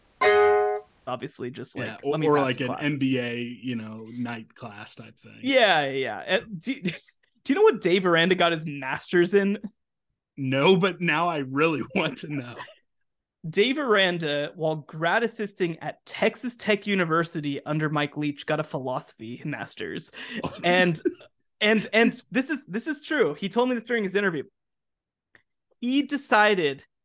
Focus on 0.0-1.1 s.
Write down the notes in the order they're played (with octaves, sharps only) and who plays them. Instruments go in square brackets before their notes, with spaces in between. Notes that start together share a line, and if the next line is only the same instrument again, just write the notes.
[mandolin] G#4 D#5 F#5 C6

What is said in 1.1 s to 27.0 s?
obviously just like yeah, or, or like an MBA, you know, night class type thing. Yeah, yeah. Do you, do you know what Dave Aranda got his master's in? No, but now I really want to know. Dave Aranda, while grad assisting at Texas Tech University under Mike Leach, got a philosophy master's. and and and this is this is true. He told me this during his interview. He decided